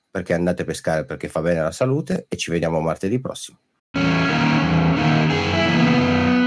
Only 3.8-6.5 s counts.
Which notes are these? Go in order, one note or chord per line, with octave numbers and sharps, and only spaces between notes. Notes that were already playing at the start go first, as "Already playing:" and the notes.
E2 C#4
D#3 A#3
E2
D#3 A#3
F#2 G#4
E4
C#3 E3 A#3 C#4
B3
F#2